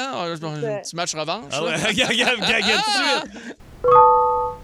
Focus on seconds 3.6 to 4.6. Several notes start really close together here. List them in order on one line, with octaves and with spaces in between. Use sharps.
B4 C#6 D#6 A5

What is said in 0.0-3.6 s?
Hein? Un petit match revanche. Ah ouais, regarde, regarde, regarde, regarde, tout de suite.